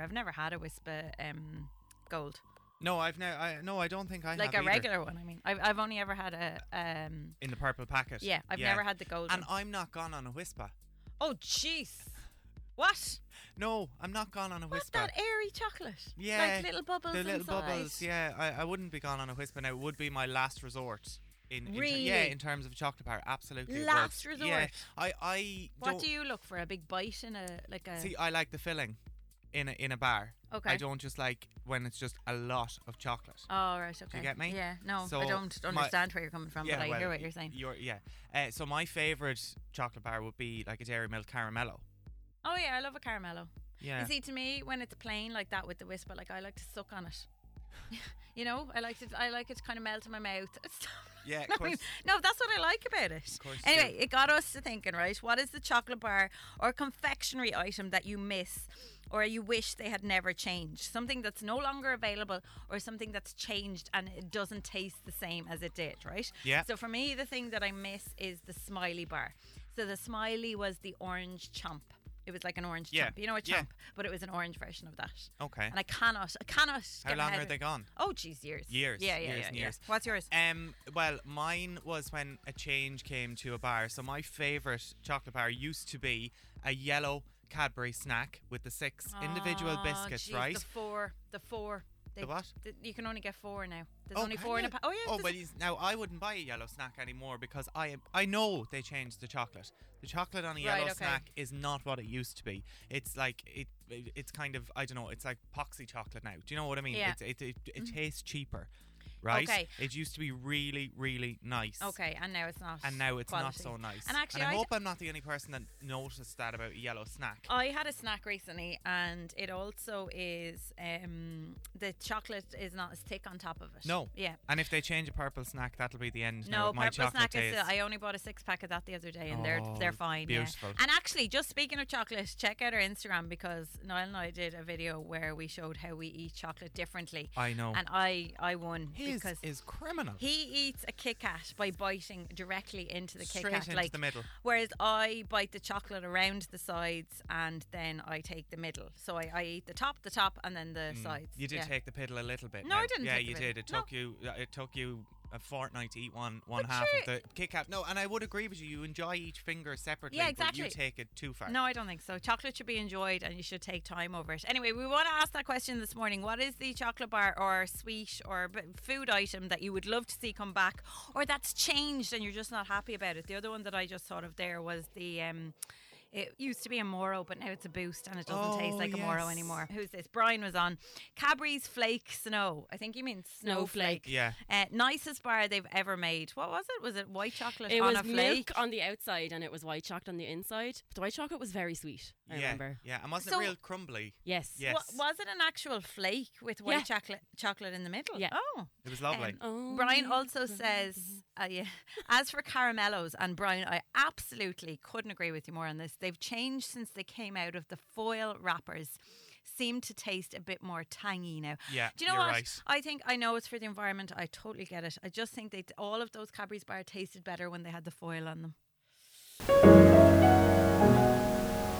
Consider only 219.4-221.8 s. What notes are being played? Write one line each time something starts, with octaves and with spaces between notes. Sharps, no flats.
C#5
F#2 E3 G#3 C#5
E5
F#5
B2 G#3 G#5
F#5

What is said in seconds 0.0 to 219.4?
I've never had a Wispa um, Gold, No, I've no, I no, I don't think I like a either. regular one. I mean, I've, I've only ever had a. Um, in the purple packet. Yeah, I've never had the gold And. I'm not gone on a Wispa. oh, jeez. What? No, I'm not gone on a What's Wispa. that airy chocolate? Yeah, Like little bubbles The little inside. bubbles. Yeah, I, I wouldn't be gone on a Wispa. Now it would be my last resort. In, in ter- Really? yeah, in terms of chocolate bar, absolutely. Last Yeah. I, I What don't you look for? A big bite in a like a. see. I like the filling in a in a bar. Okay. I don't just like when it's just a lot of chocolate. Oh right, okay. Do you get me? Yeah, no, So I don't my- understand where you're coming from, but I well, hear what you're saying. You're, yeah. Uh, so my favorite chocolate bar would be like a Dairy Milk Caramello. Oh yeah, I love a caramello. Yeah. You see, to me, when it's plain like that with the Wispa, like I like to suck on it. You know, I like it. I like it to kind of melt in my mouth. Yeah, of no, course. no, that's what I like about it. course anyway, you it got us to thinking, right? What is the chocolate bar or confectionery item that you miss or you wish they had never changed? Something that's no longer available or something that's changed and it doesn't taste the same as it did, right? Yeah. So for me, the thing that I miss is the smiley bar. So the smiley was the orange chomp. It was like an orange Yeah, chomp. You know a chomp, yeah. but it was an orange version of that. Okay. And I cannot, I cannot. How long are they gone? Oh, geez, years. Years. Yeah, yeah, years yeah, yeah. years. What's yours? Um, well, mine was when a change came to a bar. So my favourite chocolate bar used to be a yellow Cadbury snack with the six individual Oh, biscuits, geez, right? The four, the four. They- The what? th- you can only get four now. There's Oh, only four in a pack. Oh yeah. Oh, but he's, now I wouldn't buy a yellow snack anymore because I am, I know they changed the chocolate. The chocolate on a Right, yellow okay. snack is not what it used to be. It's like it, it it's kind of I don't know. It's like poxy chocolate now. Do you know what I mean? Yeah. It's, it it, it Mhm. tastes cheaper, right? Okay. It used to be really really nice. Okay, and now it's not. And now it's quality. not so nice. And actually, I I, hope I'm not the only person that noticed that about a yellow snack. I had a snack recently, and it also is um, the chocolate is not as thick on top of it. No. Yeah. And if they change a purple snack, that'll be the end. No, of my purple chocolate snack is. Still, I only bought a six pack of that the other day, and they're Oh, they're fine. yeah. beautiful. And actually, just speaking of chocolate, check out our Instagram because Niall and I did a video where we showed how we eat chocolate differently. I know. And I I won because is criminal. He eats a Kit Kat by biting directly into the Kit Straight Kat, into like the middle. Whereas I bite the chocolate around the sides and then I take the middle. So I, I eat the top, the top, and then the Mm. sides. You did yeah. take the piddle a little bit. No, now. I didn't Yeah, you piddle. did. It No. took you. uh, It took you a fortnight to eat one one But half sure- of the Kit Kat. No, and I would agree with you. You enjoy each finger separately. Yeah, But you take it too far. No, I don't think so. Chocolate should be enjoyed and you should take time over it. Anyway, we want to ask that question this morning. What is the chocolate bar or sweet or food item that you would love to see come back or that's changed and you're just not happy about it? The other one that I just thought of there was the. Um, it used to be a Moro, but now it's a boost and it doesn't taste Oh, like a Moro anymore. Who's this? Brian was on. Cadbury's Flake Snow. I think you mean Snowflake. Snowflake. Yeah. Uh, nicest bar they've ever made. What was it? Was it white chocolate It on was a flake? milk on the outside and it was white chocolate on the inside. But the white chocolate was very sweet. I yeah, remember. yeah, and wasn't So- it real crumbly? Yes. Yes. Wa- was it an actual flake with white Yeah. chocolate chocolate in the middle? Yeah. Oh. It was lovely. Um, Brian also says, uh, yeah, as for caramellos, and Brian, I absolutely couldn't agree with you more on this. They've changed since they came out of the foil wrappers. Seem to taste a bit more tangy now. Yeah, Do you know you're what? right. I think I know it's for the environment. I totally get it. I just think they all of those Cadbury's bar tasted better when they had the foil on them.